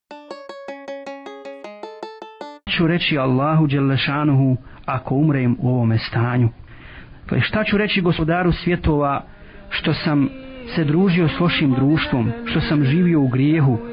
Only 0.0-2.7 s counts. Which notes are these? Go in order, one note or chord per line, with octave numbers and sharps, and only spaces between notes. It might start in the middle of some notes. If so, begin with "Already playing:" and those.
D4
C#5
C#5
C#4
C#4
C#4
G#4
C#4
G#3
A4
A4
A4
D4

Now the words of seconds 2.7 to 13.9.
ću reći Allahu Đelešanuhu ako umrem u ovome stanju? Pa šta ću reći gospodaru svjetova što sam se družio s lošim društvom, što sam živio u grijehu,